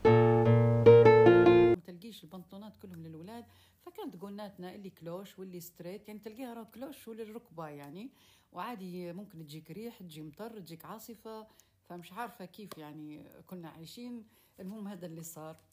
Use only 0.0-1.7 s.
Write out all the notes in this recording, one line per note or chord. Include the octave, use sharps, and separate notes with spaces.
A#2 A4
A#2
A#2 A#4
A4
F3 F4
F4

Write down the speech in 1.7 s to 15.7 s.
ما تلقيش البنطلونات كلهم للولاد. فكانت جوناتنا اللي كلوش واللي straight يعني تلقيها راه كلوش وللركبة يعني. وعادي ممكن تجيك ريح تجي مطر تجيك عاصفة. فمش عارفة كيف يعني كنا عايشين. المهم هذا اللي صار.